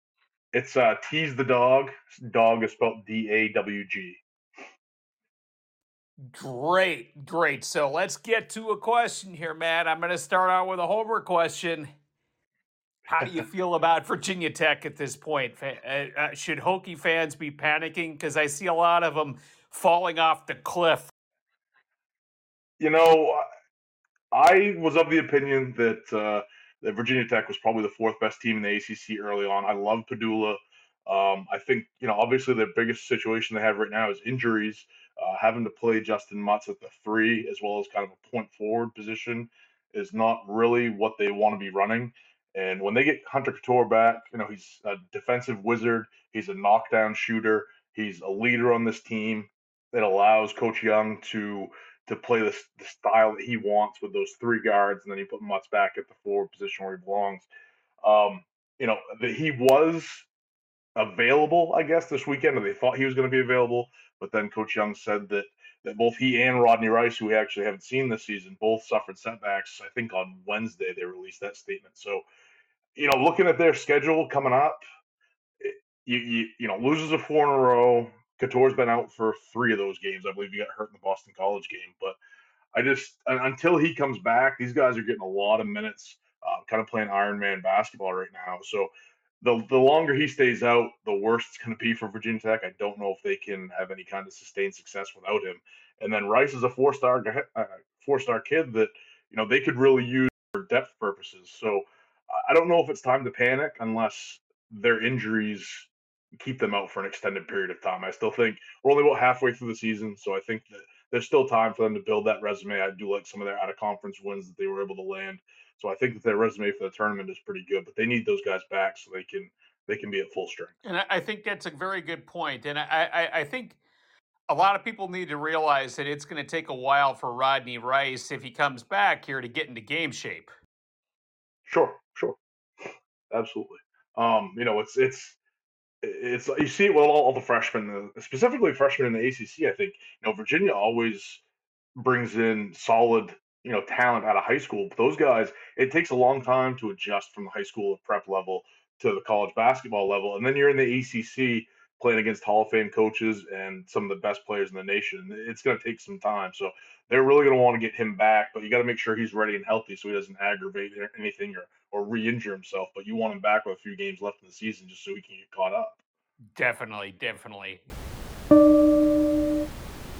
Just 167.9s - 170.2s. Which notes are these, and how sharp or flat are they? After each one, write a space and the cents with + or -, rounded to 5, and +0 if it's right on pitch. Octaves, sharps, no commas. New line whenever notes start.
D#4 -35 D5 +0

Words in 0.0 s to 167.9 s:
It's uh, tease the dog. Dog is spelled D A W G. Great, great. So let's get to a question here, Matt. I'm going to start out with a homework question. How do you feel about Virginia Tech at this point? Uh, uh, should Hokie fans be panicking? Because I see a lot of them falling off the cliff. You know, I was of the opinion that uh, that Virginia Tech was probably the fourth best team in the ACC early on. I love Pedulla. Um, I think you know, obviously, the biggest situation they have right now is injuries. Uh, having to play Justin Mutts at the three as well as kind of a point forward position is not really what they want to be running. And when they get Hunter Cattoor back, you know, he's a defensive wizard. He's a knockdown shooter. He's a leader on this team. It allows Coach Young to to play the, the style that he wants with those three guards, and then he put Mutts back at the forward position where he belongs. Um, you know, that he was available, I guess, this weekend, or they thought he was going to be available, but then Coach Young said that that both he and Rodney Rice, who we actually haven't seen this season, both suffered setbacks. I think on Wednesday they released that statement. So, you know, looking at their schedule coming up, it, you, you you know loses a four in a row. Cattoor's been out for three of those games. I believe he got hurt in the Boston College game. But I just until he comes back, these guys are getting a lot of minutes, uh, kind of playing Iron Man basketball right now. So the the longer he stays out, the worse it's going to be for Virginia Tech. I don't know if they can have any kind of sustained success without him. And then Rice is a four star uh, four star kid that you know they could really use for depth purposes. So I don't know if it's time to panic unless their injuries keep them out for an extended period of time. I still think we're only about halfway through the season, so I think that there's still time for them to build that resume. I do like some of their out of conference wins that they were able to land. So I think that their resume for the tournament is pretty good, but they need those guys back so they can they can be at full strength. And I think that's a very good point. And I, I, I think a lot of people need to realize that it's going to take a while for Rodney Rice, if he comes back here, to get into game shape. Sure, sure, absolutely. Um, you know, it's it's it's you see it with all, all the freshmen, uh, specifically freshmen in the ACC. I think you know Virginia always brings in solid, you know, talent out of high school. But those guys, it takes a long time to adjust from the high school prep level to the college basketball level, and then you're in the ACC playing against Hall of Fame coaches and some of the best players in the nation. It's going to take some time, so they're really going to want to get him back. But you got to make sure he's ready and healthy so he doesn't aggravate anything or or re-injure himself. But you want him back with a few games left in the season just so he can get caught up. Definitely, definitely.